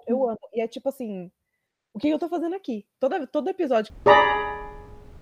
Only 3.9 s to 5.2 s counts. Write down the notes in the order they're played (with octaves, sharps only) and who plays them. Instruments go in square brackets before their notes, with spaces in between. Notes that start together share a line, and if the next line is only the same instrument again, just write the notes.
[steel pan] G#4 D5 A#5 B5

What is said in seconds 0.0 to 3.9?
eu amo. E é tipo assim, o que eu tô fazendo aqui? Todo, todo episódio